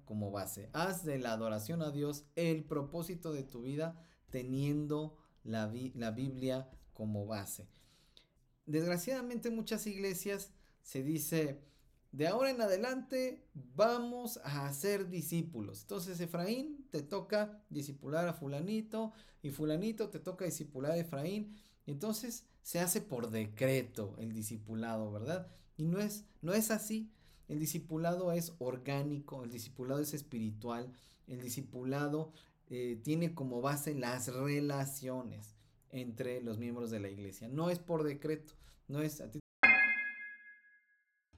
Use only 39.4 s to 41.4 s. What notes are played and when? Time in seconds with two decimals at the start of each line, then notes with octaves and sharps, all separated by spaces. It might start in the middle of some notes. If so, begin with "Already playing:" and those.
39.63 G#6 C7 D#7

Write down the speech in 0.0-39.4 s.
como base. Haz de la adoración a Dios el propósito de tu vida teniendo la, la Biblia como base. Desgraciadamente en muchas iglesias se dice, de ahora en adelante vamos a hacer discípulos. Entonces Efraín te toca discipular a fulanito y fulanito te toca discipular a Efraín. Entonces se hace por decreto el discipulado, ¿verdad? Y no es, no es así. El discipulado es orgánico, el discipulado es espiritual, el discipulado eh, tiene como base las relaciones entre los miembros de la iglesia. No es por decreto, no es a ti